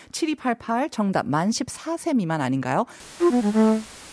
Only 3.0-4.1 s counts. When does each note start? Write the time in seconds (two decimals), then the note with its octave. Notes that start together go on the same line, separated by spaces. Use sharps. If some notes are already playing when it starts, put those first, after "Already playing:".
3.20 F4
3.31 B3
3.42 G#3
3.53 A3